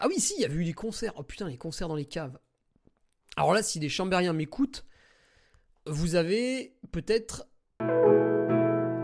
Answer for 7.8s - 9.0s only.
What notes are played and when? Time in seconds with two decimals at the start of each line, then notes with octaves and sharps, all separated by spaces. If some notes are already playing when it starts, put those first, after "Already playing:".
Already playing: B2 A3 E4
7.89 B4
8.03 B2 A3 E4 G#4
8.48 B2 A3 E4